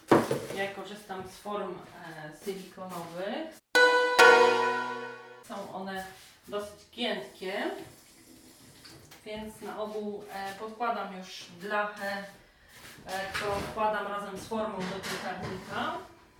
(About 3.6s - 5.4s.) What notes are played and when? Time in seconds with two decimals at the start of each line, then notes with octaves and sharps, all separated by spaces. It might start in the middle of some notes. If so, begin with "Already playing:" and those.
3.75 B4
4.19 B2 A#4 B4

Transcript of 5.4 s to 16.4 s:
Są one dosyć giętkie, więc na ogół e, podkładam już blachę, e, którą wkładam razem z formą do piekarnika,